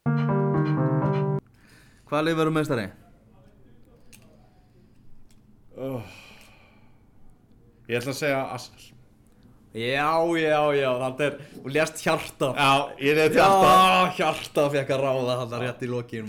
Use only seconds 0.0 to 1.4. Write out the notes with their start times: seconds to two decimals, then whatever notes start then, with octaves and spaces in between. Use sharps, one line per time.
0.06 D3 A#3
0.29 G3
0.54 D#3
0.77 C3
1.02 G3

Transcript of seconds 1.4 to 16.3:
Hvaða lið verður meistari? ég ætla að segja Arsenal Já, já, já, það er Þú lést hjarta. Já, ég er þetta Já, hjarta fekk að ráða hann rétt í lokin.